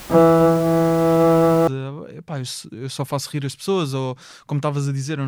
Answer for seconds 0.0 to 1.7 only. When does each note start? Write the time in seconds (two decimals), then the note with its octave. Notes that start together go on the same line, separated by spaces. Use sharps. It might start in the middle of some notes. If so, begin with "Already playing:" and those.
0.10 E3
0.57 E3